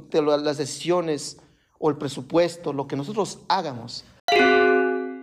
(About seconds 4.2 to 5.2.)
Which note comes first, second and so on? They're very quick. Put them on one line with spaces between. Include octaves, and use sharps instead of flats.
F5 G#4 F#4 C4